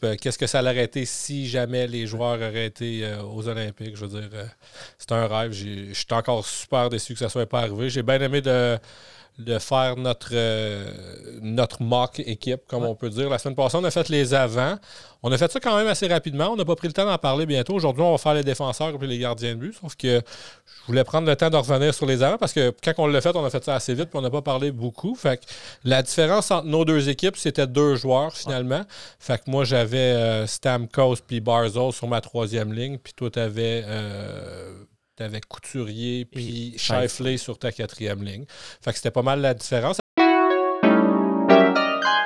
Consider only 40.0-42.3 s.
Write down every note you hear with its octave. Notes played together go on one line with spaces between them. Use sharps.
E4 F#4
C#5
G3 A3 C#4 D#4 E4
F#3 G3 C#4 G4 A#4 E5
D5 D#5 F6
G#5 C6 F#6 G6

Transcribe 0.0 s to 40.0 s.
Euh, qu'est-ce que ça aurait été si jamais les joueurs auraient été aux Olympiques? Je veux dire, c'est un rêve. Je suis encore super déçu que ça soit pas arrivé. J'ai bien aimé de de faire notre, euh, notre mock équipe, comme on peut dire. La semaine passée, on a fait les avants. On a fait ça quand même assez rapidement. On n'a pas pris le temps d'en parler bientôt. Aujourd'hui, on va faire les défenseurs et les gardiens de but. Sauf que je voulais prendre le temps de revenir sur les avants parce que quand on l'a fait, on a fait ça assez vite et on n'a pas parlé beaucoup. Fait que la différence entre nos deux équipes, c'était deux joueurs finalement. Fait que moi, j'avais euh, Stamkos puis Barzo sur ma troisième ligne. Puis toi, tu avais euh, avec Couturier puis Shifley sur ta quatrième ligne. Fait que c'était pas mal la différence.